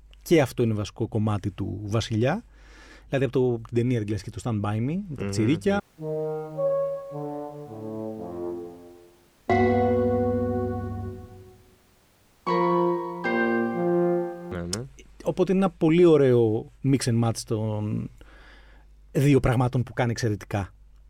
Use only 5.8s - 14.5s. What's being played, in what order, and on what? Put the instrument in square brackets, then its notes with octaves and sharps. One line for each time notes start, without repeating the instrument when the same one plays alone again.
[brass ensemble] D#3
C#5
D3
A2
F2
[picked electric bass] D1 G2 A#3 [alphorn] B3 [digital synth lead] F#4 [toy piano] F5 F#5
[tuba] F3 [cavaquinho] A#4 B5 C#6
[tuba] A#2 [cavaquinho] G4 C5
[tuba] F3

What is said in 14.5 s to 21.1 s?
ναι, ναι. Οπότε είναι ένα πολύ ωραίο mix and match των δύο πραγμάτων που κάνει εξαιρετικά.